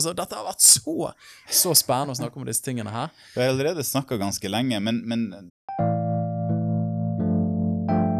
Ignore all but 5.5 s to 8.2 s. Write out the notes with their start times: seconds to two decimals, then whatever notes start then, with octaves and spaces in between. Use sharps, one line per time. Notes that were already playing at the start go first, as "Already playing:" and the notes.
5.69 G5
5.79 A2 E3 A3 D5 F5
6.49 A2 E3 A3
7.18 G2 F3 A3
7.89 G2 F3 A3 E5 G5